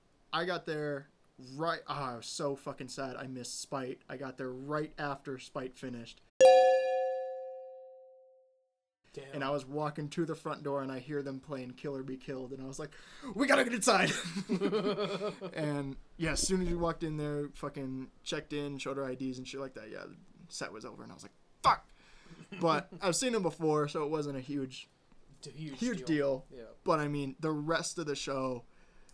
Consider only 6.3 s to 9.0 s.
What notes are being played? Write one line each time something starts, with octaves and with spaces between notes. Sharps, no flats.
C5 F#5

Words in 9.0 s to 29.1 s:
Damn. And I was walking to the front door and I hear them playing Kill or Be Killed. And I was like, we gotta get inside. and yeah, as soon as we walked in there, fucking checked in, showed our IDs and shit like that, yeah, the set was over. And I was like, fuck. But I've seen them before, so it wasn't a huge, huge, huge deal. Yeah. But I mean, the rest of the show